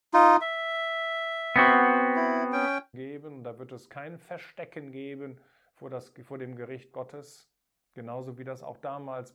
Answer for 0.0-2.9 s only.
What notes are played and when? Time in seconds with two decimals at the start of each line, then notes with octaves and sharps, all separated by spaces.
0.14 D#4 F4
0.41 E5
1.56 B3 C4 F#4
2.16 E4
2.52 C#4 G5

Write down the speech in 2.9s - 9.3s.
geben, da wird es kein Verstecken geben vor, das, vor dem Gericht Gottes, Genauso wie das auch damals